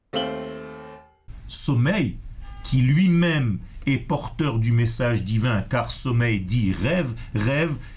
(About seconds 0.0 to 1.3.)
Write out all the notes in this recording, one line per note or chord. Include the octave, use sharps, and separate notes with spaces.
D#2 A3 C4 F5 F#7 G7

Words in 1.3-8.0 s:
sommeil qui lui-même est porteur du message divin car sommeil dit rêve, rêve